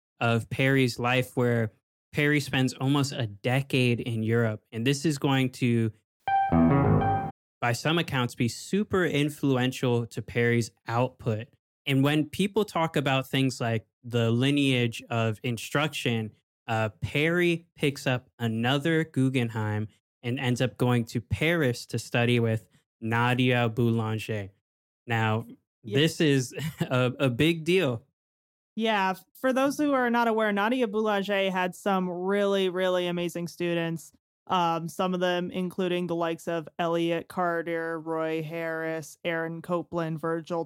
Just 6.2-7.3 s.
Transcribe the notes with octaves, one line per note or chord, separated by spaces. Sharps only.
G5
E2
C#3
G#1
G5